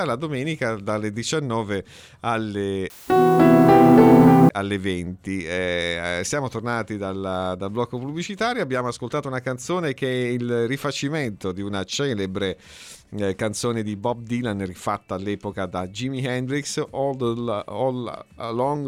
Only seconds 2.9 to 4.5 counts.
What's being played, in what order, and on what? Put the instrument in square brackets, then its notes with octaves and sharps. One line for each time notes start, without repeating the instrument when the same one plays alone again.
[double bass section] C3 E3 B3 [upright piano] F#4
[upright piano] E4
G4
A4
G4